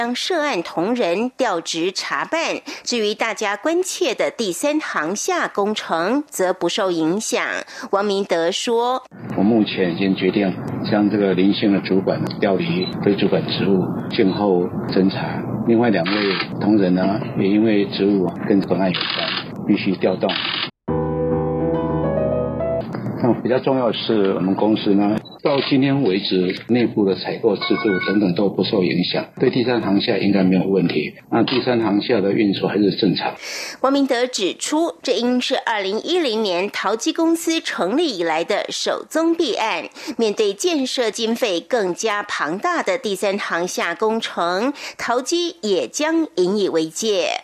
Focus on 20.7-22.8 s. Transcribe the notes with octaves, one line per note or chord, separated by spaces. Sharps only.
D#2 B4
B3
B3
D#2
B3
E3
B3 B4
D#2
G#3 C#5
B2 D#5
B3 D#5
B3
B2 E5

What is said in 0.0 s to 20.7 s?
将涉案同仁调职查办，至于大家关切的第三航厦工程，则不受影响。王明德说：“我目前已经决定将这个林姓的主管调离非主管职务，静候侦查。另外两位同仁呢，也因为职务跟本案有关，必须调动。